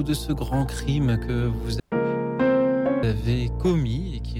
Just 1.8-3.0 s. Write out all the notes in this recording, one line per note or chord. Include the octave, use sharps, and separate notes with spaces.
C#3 F3 G#3 A#3 A#4
C4 C5
C#4 C#5